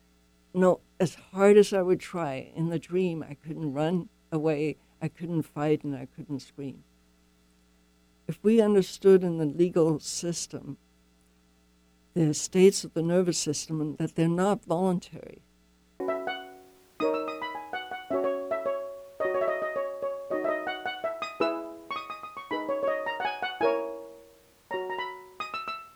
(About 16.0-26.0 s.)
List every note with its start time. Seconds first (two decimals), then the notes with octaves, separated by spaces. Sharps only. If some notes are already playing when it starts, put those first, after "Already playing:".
Already playing: C#4 F#4 B4
16.08 E5
16.27 F#5
17.00 D#4 A#4 C#5 D#6
17.14 E6
17.28 D#6
17.42 B5
17.55 G#5
17.73 F#5
17.91 F#5
18.10 C#4 F#4 C#5 E5
18.24 C#5
18.51 E5
18.66 C#5
19.20 F#4 C#5 D#5
19.34 C#5
19.41 E5
19.48 D#5
19.62 D#5
19.76 C#5
20.02 C#5
20.30 D#4 F#4 C#5 D#5
20.44 E5
20.48 D#5
20.67 F#5
20.86 F#5
21.04 E5
21.22 D#6
21.40 E4 G#4 B4 E6
21.91 C#6
21.96 D#6
22.10 D#6
22.23 D#6
22.37 C#6
22.51 D#4 G#4 B4 B5
22.69 C#5
22.83 C#5
22.88 D#5
23.06 A#5
23.20 F#5
23.25 G#5
23.42 F#5
23.61 E4 A#4 C#5 G#5
24.71 F#4 C#5 A#5
24.90 A#5
24.99 B5
25.40 D#6
25.54 E6
25.68 E6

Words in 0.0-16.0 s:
no, as hard as I would try in the dream, I couldn't run away, I couldn't fight, and I couldn't scream. If we understood in the legal system the states of the nervous system and that they're not voluntary,